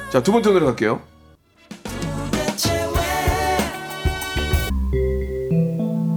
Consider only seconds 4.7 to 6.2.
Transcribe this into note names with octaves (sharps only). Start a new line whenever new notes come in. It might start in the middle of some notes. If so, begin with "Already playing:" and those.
Already playing: C2
C3
C3
E3
A3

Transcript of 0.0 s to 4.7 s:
자 두 번째 노래 갈게요.